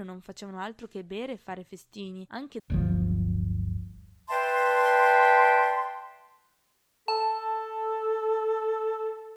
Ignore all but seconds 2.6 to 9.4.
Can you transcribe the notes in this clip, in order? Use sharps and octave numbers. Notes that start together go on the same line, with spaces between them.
D1 G1 F3
B4 D5 E5 G5 A5 C6
A4 A5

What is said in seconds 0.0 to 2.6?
non facevano altro che bere e fare festini, anche